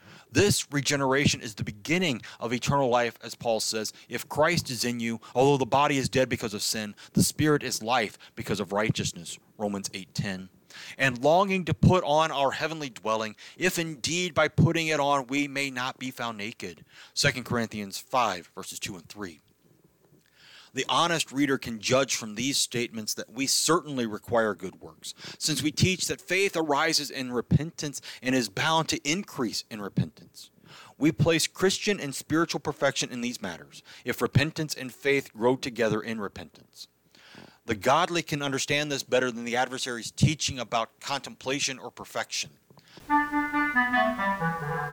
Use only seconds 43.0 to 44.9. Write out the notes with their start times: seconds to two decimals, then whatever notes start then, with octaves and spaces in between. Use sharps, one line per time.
43.09 D4
43.31 D4
43.53 D4
43.75 B3
43.93 B3
43.96 A3
44.18 G3
44.40 E3
44.61 D3
44.68 E3
44.75 D3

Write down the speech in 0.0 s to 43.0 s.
This regeneration is the beginning of eternal life, as Paul says. If Christ is in you, although the body is dead because of sin, the spirit is life because of righteousness. Romans 8:10. And longing to put on our heavenly dwelling, if indeed by putting it on we may not be found naked. 2 Corinthians 5, verses 2 and 3. The honest reader can judge from these statements that we certainly require good works, since we teach that faith arises in repentance and is bound to increase in repentance. We place Christian and spiritual perfection in these matters if repentance and faith grow together in repentance. The godly can understand this better than the adversary's teaching about contemplation or perfection.